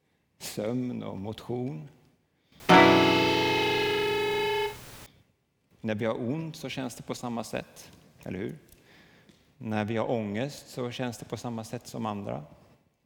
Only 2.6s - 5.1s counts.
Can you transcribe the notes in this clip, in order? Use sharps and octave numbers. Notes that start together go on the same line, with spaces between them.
F#2 B2 E3 F#3 D4 E4 G#4 A4